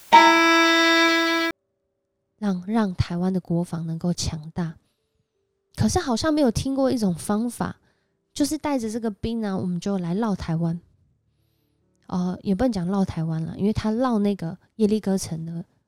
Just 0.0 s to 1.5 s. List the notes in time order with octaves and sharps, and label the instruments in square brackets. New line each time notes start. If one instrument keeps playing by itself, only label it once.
[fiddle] E4 [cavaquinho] A#5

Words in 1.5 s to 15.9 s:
让让台湾的国防能够强大。可是好像没有听过一种方法，就是带着这个兵呢，我们就来绕台湾。呃，也不能讲绕台湾了，因为他绕那个耶利哥城的